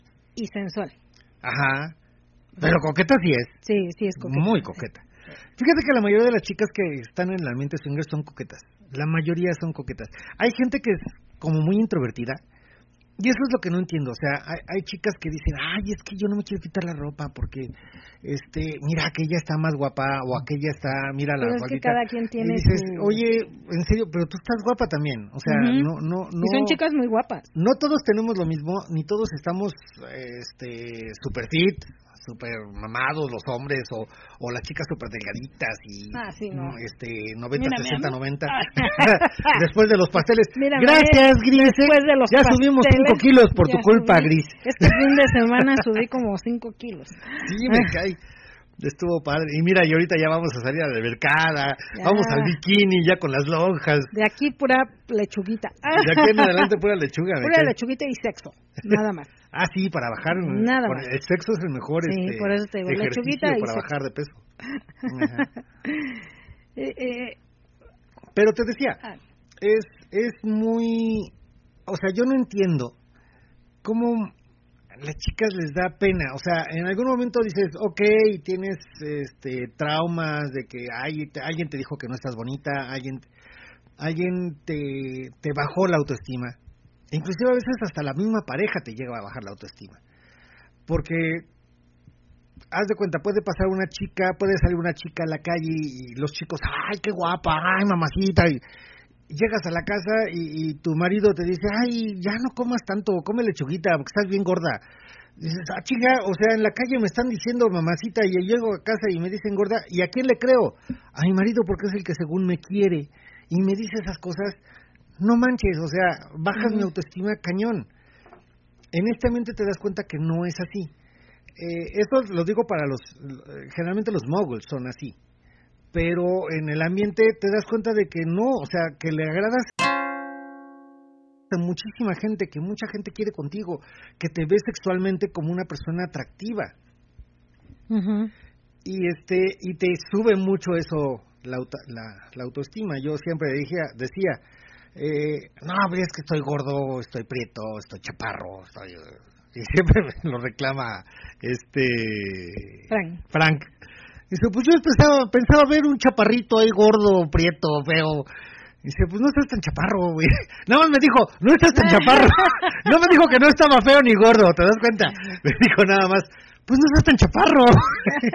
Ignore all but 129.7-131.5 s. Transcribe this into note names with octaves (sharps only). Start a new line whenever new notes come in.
C#4 F4 C5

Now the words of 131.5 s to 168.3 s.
a muchísima gente, que mucha gente quiere contigo, que te ves sexualmente como una persona atractiva y este y te sube mucho eso la, auto- la, la autoestima. Yo siempre decía, decía eh, no, es que estoy gordo, estoy prieto, estoy chaparro, estoy y siempre me lo reclama este Frank. Frank. Dice, pues yo pensaba, pensaba ver un chaparrito ahí gordo, prieto, feo. Dice, pues no estás tan chaparro, güey. Nada más me dijo, no estás tan chaparro. No me dijo que no estaba feo ni gordo, ¿te das cuenta? Me dijo nada más, pues no estás tan chaparro.